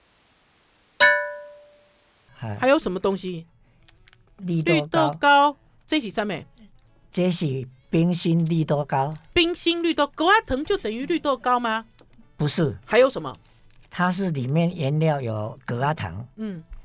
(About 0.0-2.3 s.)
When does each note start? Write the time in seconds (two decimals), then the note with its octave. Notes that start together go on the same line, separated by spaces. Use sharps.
1.00 D5 B5 F#6 G#6 A6 C#7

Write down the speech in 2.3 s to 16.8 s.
还有什么东西？绿豆糕，这是什么？这是冰心绿豆糕。冰心绿豆葛阿藤就等于绿豆糕吗？不是，还有什么？它是里面原料有葛阿糖，嗯，